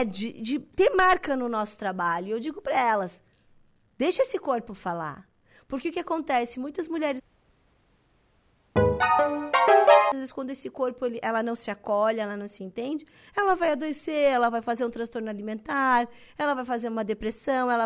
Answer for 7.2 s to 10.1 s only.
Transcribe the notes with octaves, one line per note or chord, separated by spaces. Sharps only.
D#2 G#2 G#3 B4
F#5 A5 A#5 D#6
D4
C5 F5 G5 A#5 C6 C#6
G4 G#4 E5 G5 G#5
D5 E5 G#5 A#5 C6 D#6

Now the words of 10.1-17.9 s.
às vezes, quando esse corpo ele, ela não se acolhe, ela não se entende, ela vai adoecer, ela vai fazer um transtorno alimentar, ela vai fazer uma depressão, ela